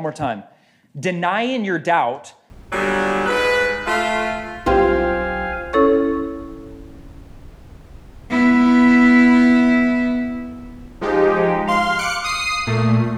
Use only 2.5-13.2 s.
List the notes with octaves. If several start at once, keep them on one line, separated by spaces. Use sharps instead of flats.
A#2 D3 F#3 G3 B3
G#2 B4
A3 F4
B1 C4 F4 G4 C5 F5 G#5
C#4 E4 A4 C#5 C#6
B3 E4
F3 G#3 D#4 G4
F5 C6 F6
D6 F#6 C#7
D#6 C7
A#2 A3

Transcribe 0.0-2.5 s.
more time. Denying your doubt